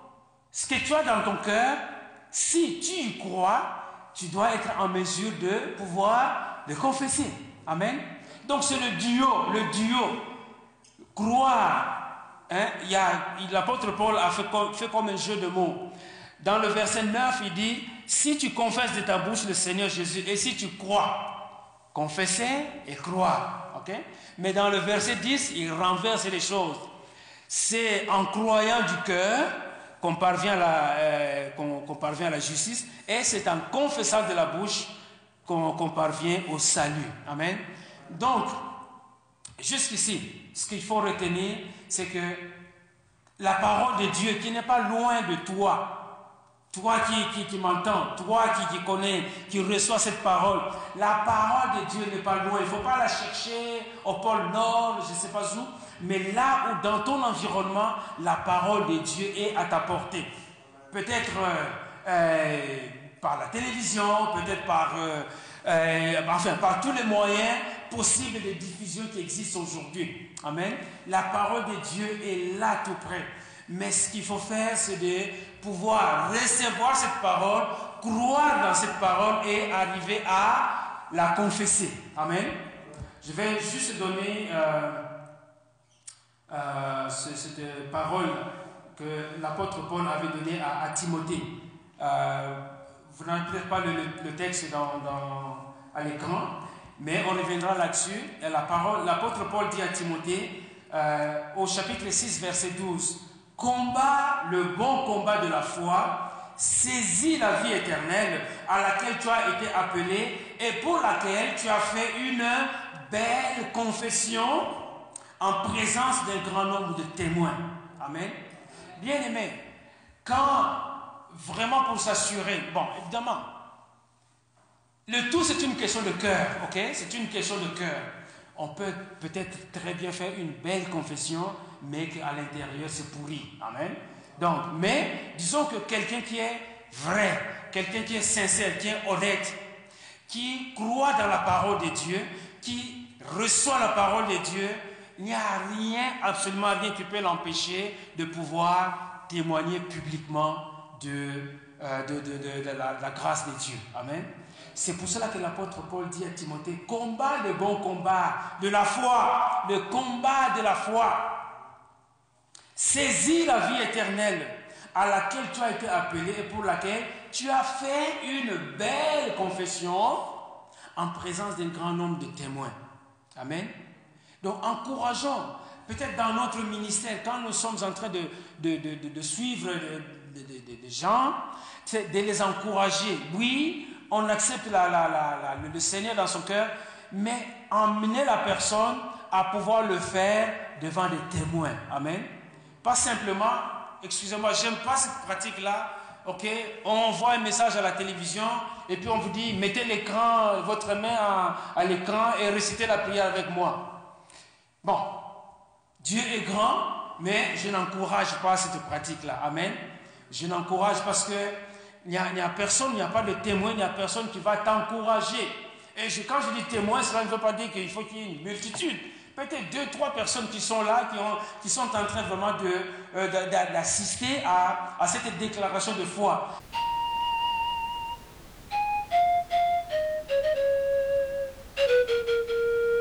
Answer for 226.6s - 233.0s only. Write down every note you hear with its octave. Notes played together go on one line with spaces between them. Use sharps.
A#5
G#5
F5
F5
D#5
C#5
D#5
C#5
C#5
B4
A#4
A#4
A#4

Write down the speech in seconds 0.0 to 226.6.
ce que tu as dans ton cœur, si tu y crois, tu dois être en mesure de pouvoir le confesser. Amen. Donc c'est le duo, le duo. Croire. Hein, L'apôtre Paul a fait comme, un jeu de mots. Dans le verset 9, il dit, si tu confesses de ta bouche le Seigneur Jésus et si tu crois, confesser et croire. ok? Mais dans le verset 10, il renverse les choses. C'est en croyant du cœur qu'on parvient, euh, parvient, à la justice et c'est en confessant de la bouche qu'on parvient au salut. Amen. Donc, jusqu'ici, ce qu'il faut retenir, c'est que la parole de Dieu qui n'est pas loin de toi, toi qui, qui, m'entends, toi qui, qui connais, qui reçois cette parole, la parole de Dieu n'est pas loin. Il ne faut pas la chercher au pôle Nord, je ne sais pas où, mais là où dans ton environnement, la parole de Dieu est à ta portée. Peut-être euh, euh, par la télévision, peut-être par, euh, enfin, par tous les moyens possibles de diffusion qui existent aujourd'hui. Amen. La parole de Dieu est là tout près. Mais ce qu'il faut faire, c'est de pouvoir recevoir cette parole, croire dans cette parole et arriver à la confesser. Amen. Je vais juste donner euh, euh, cette parole que l'apôtre Paul avait donnée à, Timothée. Euh, vous n'avez peut-être pas le, texte dans, à l'écran, mais on reviendra là-dessus. La parole, l'apôtre Paul dit à Timothée au chapitre 6, verset 12 combat le bon combat de la foi, saisis la vie éternelle à laquelle tu as été appelé et pour laquelle tu as fait une belle confession en présence d'un grand nombre de témoins. Amen. Bien aimé, quand vraiment pour s'assurer, bon, évidemment, le tout c'est une question de cœur, ok? C'est une question de cœur on peut peut-être très bien faire une belle confession, mais qu'à l'intérieur c'est pourri. Amen. Donc, mais disons que quelqu'un qui est vrai, quelqu'un qui est sincère, qui est honnête, qui croit dans la parole de Dieu, qui reçoit la parole de Dieu, il n'y a rien, absolument rien qui peut l'empêcher de pouvoir témoigner publiquement de, euh, de, la grâce de Dieu. Amen. C'est pour cela que l'apôtre Paul dit à Timothée, combat le bon combat de la foi, le combat de la foi. Saisis la vie éternelle à laquelle tu as été appelé et pour laquelle tu as fait une belle confession en présence d'un grand nombre de témoins. Amen. Donc encourageons, peut-être dans notre ministère, quand nous sommes en train de, suivre des gens, de les encourager. Oui, on accepte le Seigneur dans son cœur, mais emmener la personne à pouvoir le faire devant des témoins. Amen. Pas simplement, excusez-moi, j'aime pas cette pratique-là. Ok, on envoie un message à la télévision et puis on vous dit mettez l'écran, votre main à, à l'écran et récitez la prière avec moi. Bon, Dieu est grand, mais je n'encourage pas cette pratique-là. Amen. Je n'encourage parce que il n'y a, personne, il n'y a pas de témoin, il n'y a personne qui va t'encourager. Et quand je dis témoin, cela ne veut pas dire qu'il faut qu'il y ait une multitude. Peut-être deux, trois personnes qui sont là, qui, ont, qui sont en train vraiment euh, d'assister à, à cette déclaration de foi.